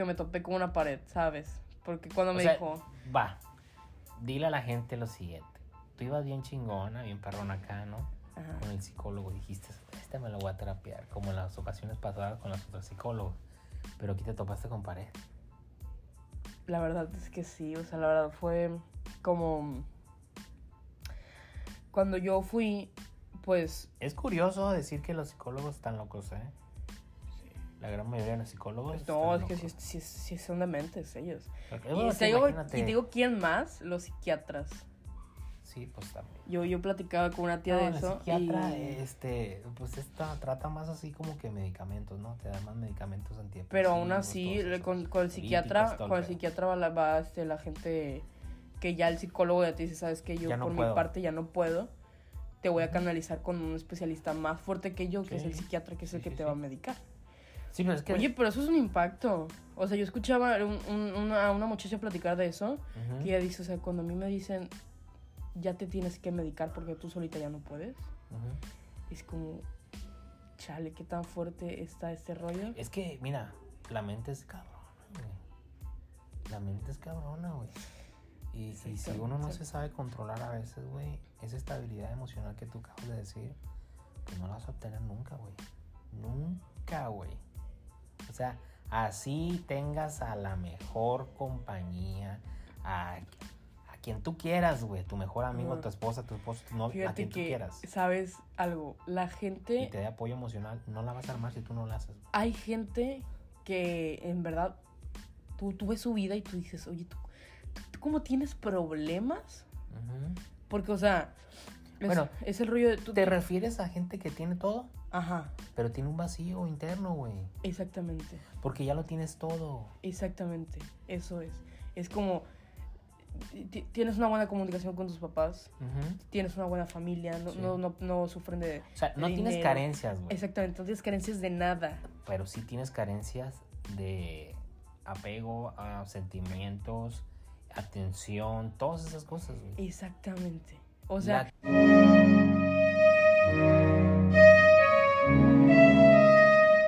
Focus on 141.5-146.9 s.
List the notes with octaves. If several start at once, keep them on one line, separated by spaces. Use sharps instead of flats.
F#2 C#3 G#3 D#5
D#5
F#2 D#3 F#3
D#5
C#5
D#2 C#3 G#3
E5
D#5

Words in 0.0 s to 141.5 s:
me topé con una pared, ¿sabes? Porque cuando O me sea, dijo, Va, dile a la gente lo siguiente. Tú ibas bien chingona, bien perrona acá, ¿no? Ajá. Con el psicólogo dijiste, este me lo voy a terapiar, como en las ocasiones pasadas con las otras psicólogos. Pero aquí te topaste con pared. la verdad es que sí, o sea, la verdad fue como cuando yo fui, pues Es curioso decir que los psicólogos están locos, ¿eh? La gran mayoría de los psicólogos. No, es que sí, sí, sí son dementes ellos. Porque, Y, bueno, te digo, y digo quién más, los psiquiatras. Sí, pues también. Yo, yo platicaba con una tía No, de la eso. psiquiatra, y- este, pues esta trata más así como que medicamentos, ¿no? Te dan más medicamentos antidepresivos. Pero aún así, con, con el psiquiatra, con el psiquiatra va, la, va, este, la gente que ya el psicólogo ya te dice, sabes que yo no por mi puedo. parte ya no puedo. Te voy a canalizar con un especialista más fuerte que yo, que es Sí. el psiquiatra, que es Sí, el que sí, te va a medicar. Sí, pero es que. Oye, pero eso es un impacto. O sea, yo escuchaba un- un- una, a una muchacha platicar de eso, Ujú. que ella dice, o sea, cuando a mí me dicen, ya te tienes que medicar porque tú solita ya no puedes, Ujú. es como, chale, qué tan fuerte está este rollo. Es que, mira, la mente es cabrona, güey. La mente es cabrona, güey. Y, y si uno no se sabe controlar a veces, güey, esa estabilidad emocional que tú acabas de decir, pues no la vas a obtener nunca, güey. Nunca, güey. O sea, así tengas a la mejor compañía, a, a quien tú quieras, güey, tu mejor amigo, tu esposa, tu esposo, tu novio, a quien tú quieras. ¿sabes algo? La Y gente, te dé apoyo emocional, no la vas a armar si tú no la haces. hay gente que en verdad, tú, tú ves su vida y tú dices, oye, ¿tú, tú, cómo tienes problemas? Ujú. Porque, o sea, es, Bueno, es el rollo de... Tú, ¿Te refieres a gente que tiene todo? Ajá, Pero tiene un vacío interno, güey. exactamente. Porque ya lo tienes todo. Exactamente, eso es. Es como ti- tienes una buena comunicación con tus papás, tienes una buena familia, no, Sí. no, no, no sufren de... O sea, no tienes carencias, güey. Exactamente, no tienes carencias de nada. Pero sí tienes carencias de apego a sentimientos, atención, todas esas cosas, güey. Exactamente. O sea, La